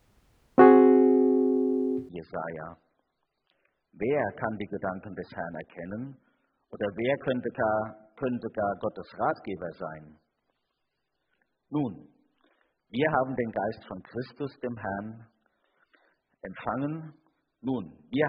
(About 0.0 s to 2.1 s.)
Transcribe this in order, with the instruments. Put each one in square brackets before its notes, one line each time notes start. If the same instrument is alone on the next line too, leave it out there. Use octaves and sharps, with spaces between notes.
[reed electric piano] C4 F#4 G#4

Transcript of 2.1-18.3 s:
Jesaja: Wer kann die Gedanken des Herrn erkennen? Oder wer könnte gar, könnte gar Gottes Ratgeber sein? Nun, wir haben den Geist von Christus, dem Herrn, empfangen. Nun, wir